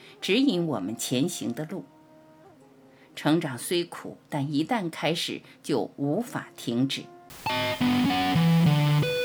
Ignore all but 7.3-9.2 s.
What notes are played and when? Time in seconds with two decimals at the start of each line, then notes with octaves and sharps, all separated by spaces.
7.47 D#5 A5
7.82 D3 B3
8.06 C#4 F#5
8.35 E3
8.66 D3
9.03 B4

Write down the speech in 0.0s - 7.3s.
指引我们前行的路。成长虽苦，但一旦开始，就无法停止，